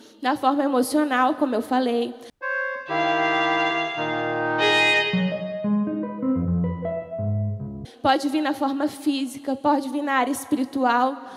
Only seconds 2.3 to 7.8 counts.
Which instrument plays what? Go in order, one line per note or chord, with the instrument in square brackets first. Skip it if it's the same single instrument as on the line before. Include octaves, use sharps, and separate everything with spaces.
[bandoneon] C5 C#5
[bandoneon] D#3 E4 G4 [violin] F5
[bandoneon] A#2 D#3 D#4
[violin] G#4 D#5
[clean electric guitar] F#3
D#5
G#3
D#4
B4
C4
F2
F2
B4
E5
G#2
C#2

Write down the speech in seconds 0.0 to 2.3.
na forma emocional, como eu falei,